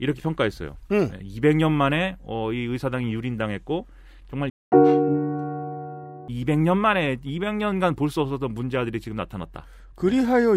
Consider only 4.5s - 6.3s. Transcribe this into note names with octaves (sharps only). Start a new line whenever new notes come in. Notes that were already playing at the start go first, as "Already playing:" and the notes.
D3 F#4 A#4
D3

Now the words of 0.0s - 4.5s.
이렇게 평가했어요. 음. 예, 200년 만에 어, 이 의사당이 유린당했고 정말